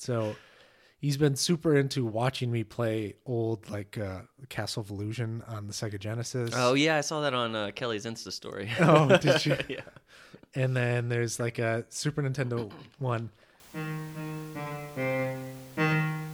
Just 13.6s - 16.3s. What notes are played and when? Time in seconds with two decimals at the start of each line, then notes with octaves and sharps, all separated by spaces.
13.74 D#3
14.16 D#3
14.55 D3
14.96 C3
15.77 D#3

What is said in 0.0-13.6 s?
So he's been super into watching me play old like uh, Castle of Illusion on the Sega Genesis. oh yeah, I saw that on uh, Kelly's Insta story. Oh, did you? yeah. and then there's like a Super Nintendo one,